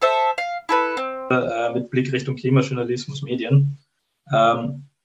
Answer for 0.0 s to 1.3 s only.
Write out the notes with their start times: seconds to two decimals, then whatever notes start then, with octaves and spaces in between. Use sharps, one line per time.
0.02 A4 C5 E5
0.38 F5
0.69 E4 A4 B4
0.97 C4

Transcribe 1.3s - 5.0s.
äh, mit Blick Richtung Klimajournalismus, Medien. Ähm,